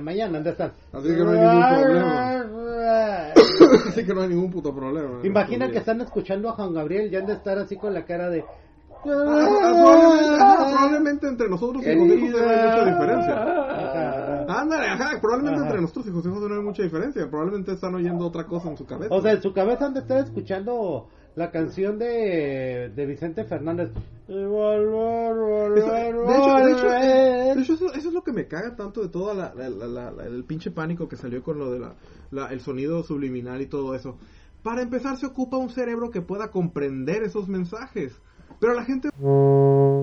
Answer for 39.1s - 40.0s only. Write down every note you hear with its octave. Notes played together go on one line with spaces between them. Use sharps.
C#3